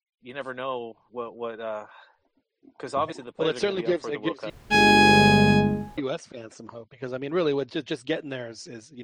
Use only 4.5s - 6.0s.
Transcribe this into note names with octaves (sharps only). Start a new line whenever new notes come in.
G1 G#3 G#5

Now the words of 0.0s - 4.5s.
you never know what what Uh, because obviously the Well, it certainly gives it for the World gives Cup.